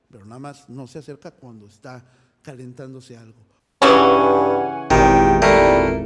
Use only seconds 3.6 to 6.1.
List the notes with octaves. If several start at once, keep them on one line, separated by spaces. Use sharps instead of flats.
G2 C#3 E3 C#4 F#5 G#5
G#1 E2 A#2 D#3 G4
G3 A3 A#3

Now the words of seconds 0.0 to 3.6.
pero nada más no se acerca cuando está calentándose algo.